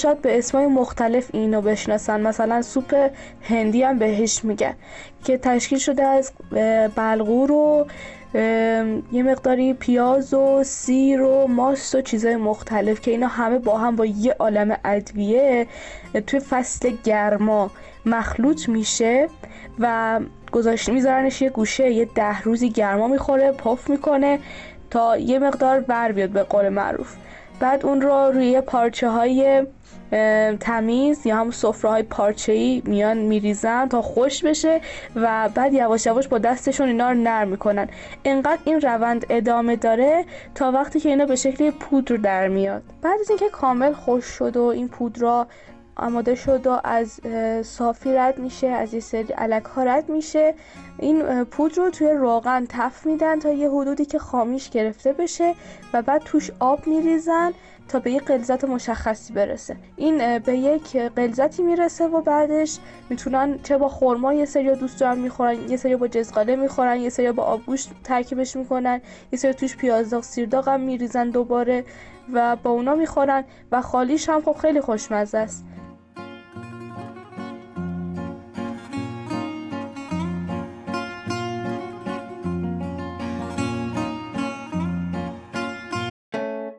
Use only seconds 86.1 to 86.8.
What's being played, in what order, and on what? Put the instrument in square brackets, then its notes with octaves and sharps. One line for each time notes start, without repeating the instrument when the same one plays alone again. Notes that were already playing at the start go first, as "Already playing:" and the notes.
[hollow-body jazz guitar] A3 C#4